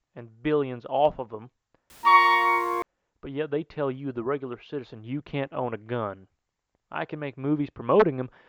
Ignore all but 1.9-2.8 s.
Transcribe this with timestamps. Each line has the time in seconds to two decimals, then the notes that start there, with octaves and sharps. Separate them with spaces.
2.04 A#3 F4 A#5 C#6